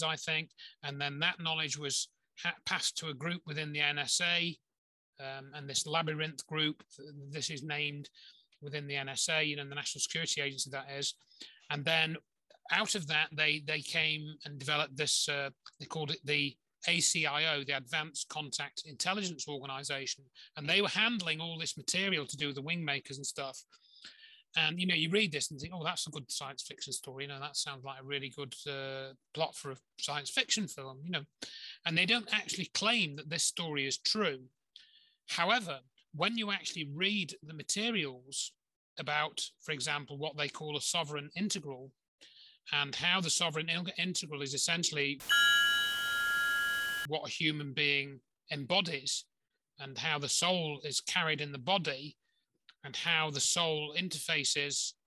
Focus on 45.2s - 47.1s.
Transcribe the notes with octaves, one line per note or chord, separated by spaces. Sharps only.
F6 G#6 F#7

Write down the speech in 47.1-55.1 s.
what a human being embodies and how the soul is carried in the body and how the soul interfaces